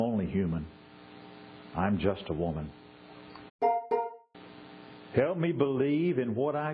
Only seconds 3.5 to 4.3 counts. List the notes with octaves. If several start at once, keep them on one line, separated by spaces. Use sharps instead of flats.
A#4 F5 A#5
A#4 F5 A#5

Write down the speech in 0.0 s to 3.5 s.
only human. I'm just a woman.